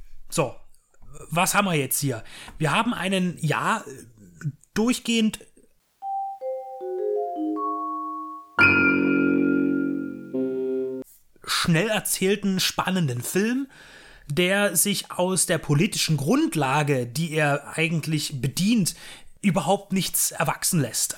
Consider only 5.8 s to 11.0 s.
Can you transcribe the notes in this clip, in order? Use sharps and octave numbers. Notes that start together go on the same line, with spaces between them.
G5
C5
F#4
G#4
F5
D#4
C#6
F#1 F6 D7 D#7
C3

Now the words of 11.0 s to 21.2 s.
schnell erzählten, spannenden Film, der sich aus der politischen Grundlage, die er eigentlich bedient, überhaupt nichts erwachsen lässt.